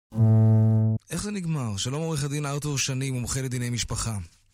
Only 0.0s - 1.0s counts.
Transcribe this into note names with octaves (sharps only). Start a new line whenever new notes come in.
A2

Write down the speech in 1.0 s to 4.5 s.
איך זה נגמר? שלום עורך הדין ארתור שני, מומחה לדיני משפחה.